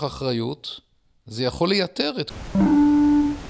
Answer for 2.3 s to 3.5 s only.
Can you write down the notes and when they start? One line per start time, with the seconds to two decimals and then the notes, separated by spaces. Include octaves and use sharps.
2.55 G3
2.60 D#4
2.66 D4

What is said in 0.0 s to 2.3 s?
אחריות, זה יכול לייתר את